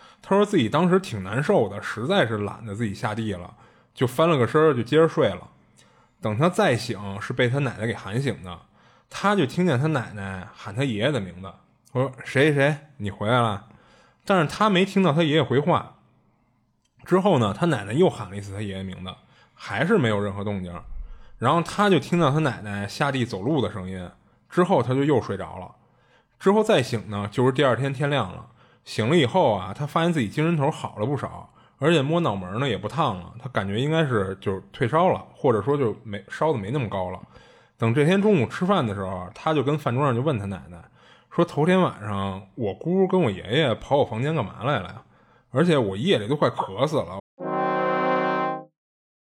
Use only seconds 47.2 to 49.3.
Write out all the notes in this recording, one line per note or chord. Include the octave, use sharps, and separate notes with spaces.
D#3 F#3 C4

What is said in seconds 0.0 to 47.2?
他说自己当时挺难受的，实在是懒得自己下地了，就翻了个身就接着睡了。等他再醒，是被他奶奶给喊醒的。他就听见他奶奶喊他爷爷的名字，说：“谁谁，你回来了。”但是他没听到他爷爷回话。之后呢，他奶奶又喊了一次他爷爷名字，还是没有任何动静。然后他就听到他奶奶下地走路的声音，之后他就又睡着了。之后再醒呢，就是第二天天亮了。醒了以后啊，他发现自己精神头好了不少，而且摸脑门呢也不烫了。他感觉应该是就是退烧了，或者说就没烧的没那么高了。等这天中午吃饭的时候，他就跟饭桌上就问他奶奶说：“头天晚上我姑跟我爷爷跑我房间干嘛来了呀？而且我夜里都快渴死了。